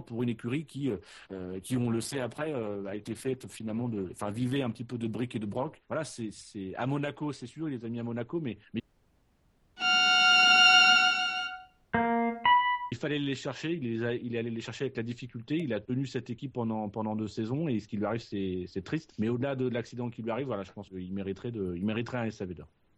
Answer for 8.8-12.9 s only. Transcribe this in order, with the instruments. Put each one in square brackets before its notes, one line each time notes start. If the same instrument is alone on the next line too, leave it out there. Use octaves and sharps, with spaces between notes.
[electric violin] F#5 F6
[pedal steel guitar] A#3
B5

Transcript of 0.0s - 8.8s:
pour une écurie qui euh, qui on le sait après euh, a été faite finalement de enfin vivait un petit peu de briques et de broc. Voilà, c'est c'est à Monaco, c'est sûr, il les a mis à Monaco, mais mais